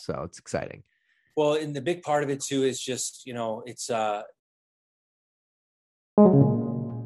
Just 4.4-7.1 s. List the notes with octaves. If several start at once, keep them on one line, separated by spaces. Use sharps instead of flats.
G#3
F#3
C#3
A#2